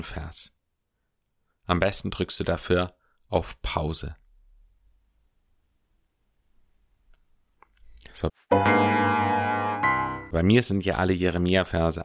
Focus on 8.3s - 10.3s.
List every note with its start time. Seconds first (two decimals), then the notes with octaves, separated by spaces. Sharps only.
8.51 G2 B4 F5 G#5
8.65 G#2 A#3 C7
9.83 C2 C6 B6